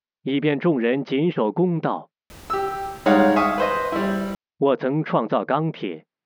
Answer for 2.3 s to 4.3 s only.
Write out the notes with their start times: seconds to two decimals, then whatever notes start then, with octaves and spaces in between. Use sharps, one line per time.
2.50 G4 E6
3.06 G3 G#3 D#4 C#5 F5 F#5
3.36 E5 F5 G#5 C#6 D#6
3.58 B4 C5 D#5
3.92 G3 E4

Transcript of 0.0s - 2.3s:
以便众人谨守公道。